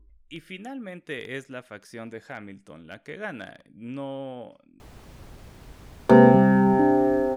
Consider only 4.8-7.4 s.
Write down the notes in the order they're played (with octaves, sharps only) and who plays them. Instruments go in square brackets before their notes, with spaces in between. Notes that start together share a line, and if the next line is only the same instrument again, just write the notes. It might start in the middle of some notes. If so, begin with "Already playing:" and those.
[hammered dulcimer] C3 [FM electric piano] G#3 A#3 B4
[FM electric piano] G3
D4